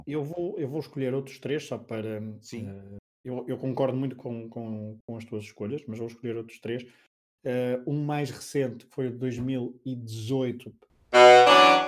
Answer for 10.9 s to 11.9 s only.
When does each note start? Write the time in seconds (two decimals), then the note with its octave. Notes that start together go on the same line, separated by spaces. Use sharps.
11.13 B2
11.47 E3 F#3 C#4 D4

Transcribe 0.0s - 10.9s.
Eu vou, eu vou escolher outros três só para. Sim. eu, eu concordo muito com, com, com as tuas escolhas, mas vou escolher outros três. um mais recente foi o de 2018,